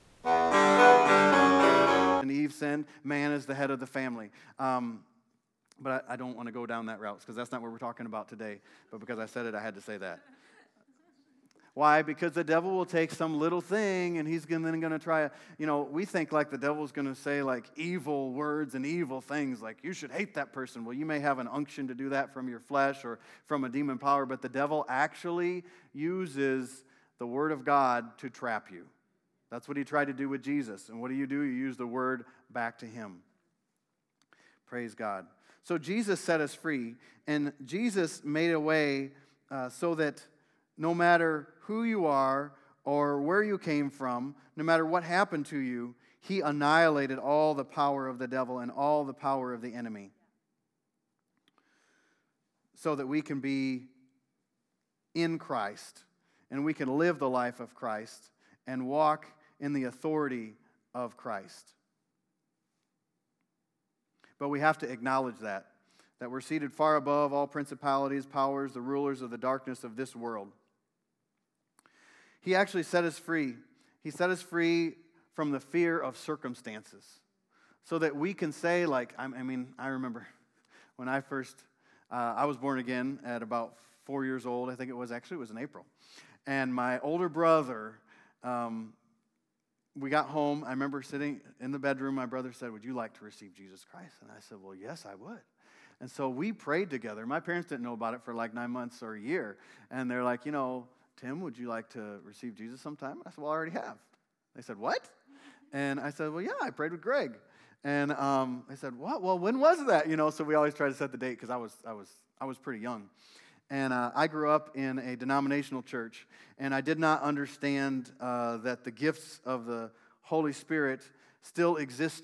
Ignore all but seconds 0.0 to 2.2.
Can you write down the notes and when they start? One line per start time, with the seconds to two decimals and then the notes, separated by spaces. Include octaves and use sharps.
0.23 E2 B3
0.51 D3 G3
0.77 E2 B3
1.04 D3 G3
1.31 F#2 C#4
1.58 C#3 E3 G3
1.85 F#2 C#4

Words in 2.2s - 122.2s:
and Eve sinned, man is the head of the family. Um, but I, I don't want to go down that route because that's not what we're talking about today. But because I said it, I had to say that. Why? Because the devil will take some little thing and he's then going to try, you know, we think like the devil's going to say like evil words and evil things, like you should hate that person. Well, you may have an unction to do that from your flesh or from a demon power, but the devil actually uses the word of God to trap you. That's what he tried to do with Jesus. And what do you do? You use the word back to him. Praise God. So Jesus set us free, and Jesus made a way uh, so that no matter who you are or where you came from, no matter what happened to you, he annihilated all the power of the devil and all the power of the enemy so that we can be in Christ and we can live the life of Christ and walk in the authority of Christ. But we have to acknowledge that, that we're seated far above all principalities, powers, the rulers of the darkness of this world. He actually set us free. He set us free from the fear of circumstances so that we can say, like, I mean, I remember when I first, uh, I was born again at about four years old. I think it was actually, it was in April. And my older brother um, we got home. I remember sitting in the bedroom. My brother said, Would you like to receive Jesus Christ? And I said, Well, yes, I would. And so we prayed together. My parents didn't know about it for like nine months or a year. And they're like, You know, Tim, would you like to receive Jesus sometime? I said, Well, I already have. They said, What? And I said, Well, yeah, I prayed with Greg. And um, they said, What? Well, when was that? You know, so we always try to set the date because I was, I, was, I was pretty young. And uh, I grew up in a denominational church, and I did not understand uh, that the gifts of the Holy Spirit still exist